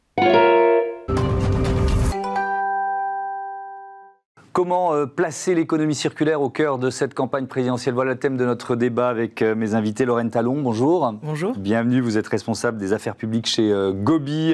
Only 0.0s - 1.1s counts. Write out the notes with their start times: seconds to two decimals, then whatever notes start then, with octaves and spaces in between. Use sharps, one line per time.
0.18 F#5
0.22 F4
0.26 C#5
0.29 E5
0.33 A#4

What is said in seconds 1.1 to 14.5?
Comment euh, placer l'économie circulaire au cœur de cette campagne présidentielle? Voilà le thème de notre débat avec euh, mes invités. Lorraine Talon, bonjour. Bonjour. Bienvenue, vous êtes responsable des affaires publiques chez euh, Gobi.